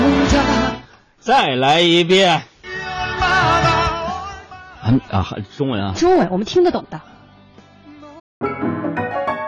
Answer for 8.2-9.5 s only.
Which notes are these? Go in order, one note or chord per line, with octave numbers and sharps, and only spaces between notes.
F1 C#4 G#4 E6 F6 C#7
G#2 B2 E3
E3 D4
A1 B4 F#5 F#6 A#6 D#7
C#5 F5 F#5 G#5
D#5 A5 C#6 G#6 C#7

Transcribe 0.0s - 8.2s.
再来一遍，啊啊，中文啊，中文我们听得懂的，